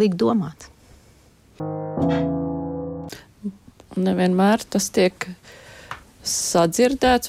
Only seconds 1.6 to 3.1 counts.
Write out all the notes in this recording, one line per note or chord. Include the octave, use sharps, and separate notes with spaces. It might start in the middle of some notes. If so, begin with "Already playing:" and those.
Already playing: G#2 D#3
E2 C#3 E3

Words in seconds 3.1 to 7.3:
nevienmēr tas tiek sadzirdēts,